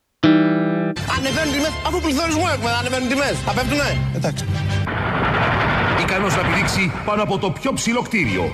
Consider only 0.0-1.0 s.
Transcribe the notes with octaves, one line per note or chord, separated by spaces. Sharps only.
E3 G3 D#4